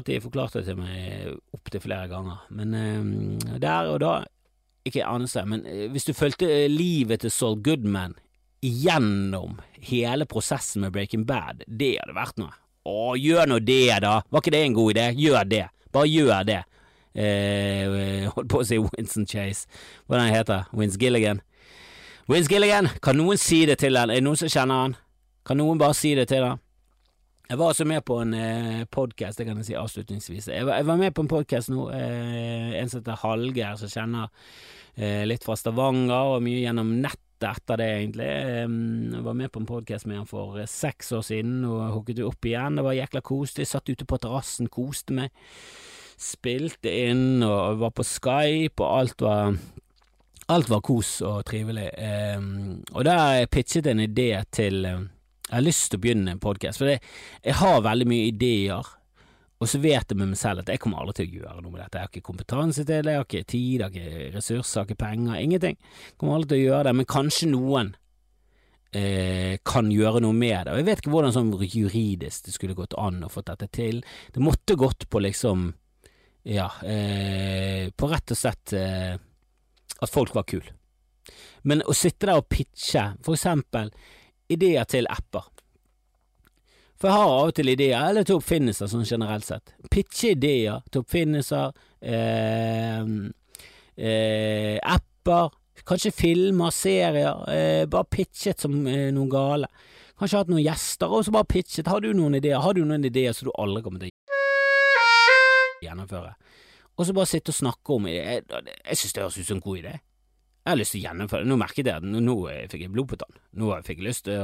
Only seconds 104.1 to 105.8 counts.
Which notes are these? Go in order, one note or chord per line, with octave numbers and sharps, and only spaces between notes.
C#5
A#4
C5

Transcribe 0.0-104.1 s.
at de forklarte det til meg opptil flere ganger, men eh, der og da ikke anelse, men eh, hvis du fulgte livet til Saul Goodman gjennom hele prosessen med Breaking Bad, det hadde vært noe. Å, gjør nå det, da! Var ikke det en god idé? Gjør det! Bare gjør det! Eh, holdt på å si Winston Chase. Hvordan heter han? Wins Gilligan? Wins Gilligan! Kan noen si det til han? Er det noen som kjenner han? Kan noen bare si det til han? Jeg var også med på en eh, podkast, det kan jeg si avslutningsvis. Jeg var, jeg var med på en podkast nå, eh, en som heter Hallgeir, som kjenner eh, litt fra Stavanger og mye gjennom nett etter det, egentlig. Jeg var med på en podkast med han for eh, seks år siden, og hooket opp igjen. Det var jækla koselig. Satt ute på terrassen, koste meg. Spilte inn og var på Skype, og alt var Alt var kos og trivelig. Og der pitchet jeg en idé til Jeg har lyst til å begynne en podkast, for jeg har veldig mye ideer og så vet jeg med meg selv at jeg kommer aldri til å gjøre noe med dette. Jeg har ikke kompetanse til det, jeg har ikke tid, jeg har ikke ressurser, jeg har ikke penger, ingenting. Jeg kommer aldri til å gjøre det, men kanskje noen eh, kan gjøre noe med det. Og jeg vet ikke hvordan sånn juridisk det skulle gått an å få dette til. Det måtte gått på liksom, ja, eh, på rett og slett eh, at folk var kule. Men å sitte der og pitche, for eksempel ideer til apper for jeg har av og til ideer, eller til oppfinnelser sånn generelt sett. Pitche ideer til oppfinnelser, eh, eh, apper, kanskje filmer, serier. Eh, bare pitchet som eh, noen gale. Kanskje hatt noen gjester, og så bare pitchet. Har du noen ideer? Har du noen ideer som du aldri kommer til